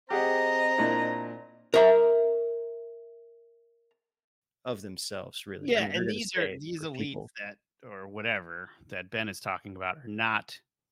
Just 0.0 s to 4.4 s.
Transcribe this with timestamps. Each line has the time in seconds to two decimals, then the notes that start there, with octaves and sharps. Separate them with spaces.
0.10 C4 G4 G#4 D#5 F#5 A#5
0.78 A#2 D4 E4
1.74 A#4 E5 A#5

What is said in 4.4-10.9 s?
of themselves, really. I Yeah, mean, and these are these elites people. that or whatever that Ben is talking about are not